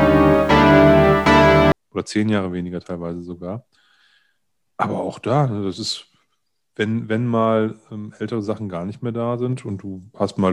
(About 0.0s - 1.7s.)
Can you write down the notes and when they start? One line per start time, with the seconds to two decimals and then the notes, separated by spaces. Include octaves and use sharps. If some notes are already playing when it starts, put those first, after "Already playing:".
Already playing: D#2 D3 G3 C#4 D#4
0.49 D#2 D3 G3 D4 E4
1.26 D#2 D3 G3 D4 E4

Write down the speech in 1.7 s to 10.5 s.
Oder 10 Jahre weniger teilweise sogar. Aber auch da, ne, das ist wenn, wenn mal ähm, ältere Sachen gar nicht mehr da sind und du hast mal